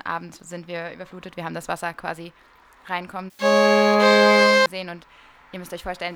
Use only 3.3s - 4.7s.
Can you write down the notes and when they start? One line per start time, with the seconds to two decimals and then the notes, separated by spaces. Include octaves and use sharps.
3.41 G#3 C#5
4.00 C5